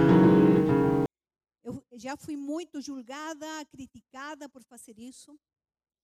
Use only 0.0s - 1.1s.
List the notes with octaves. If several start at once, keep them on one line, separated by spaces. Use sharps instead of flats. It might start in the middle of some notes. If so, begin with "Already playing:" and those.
Already playing: C#3 E3
D#3 F#3
E3 G#3
D#3
D#3
C#3
D#3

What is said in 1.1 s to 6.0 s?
Eu já fui muito julgada, criticada por fazer isso.